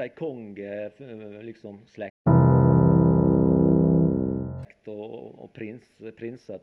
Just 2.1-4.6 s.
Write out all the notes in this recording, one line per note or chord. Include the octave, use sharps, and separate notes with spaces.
F1 C2 E3